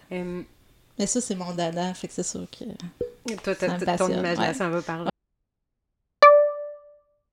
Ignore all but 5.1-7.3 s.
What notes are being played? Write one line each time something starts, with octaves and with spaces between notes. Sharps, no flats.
D5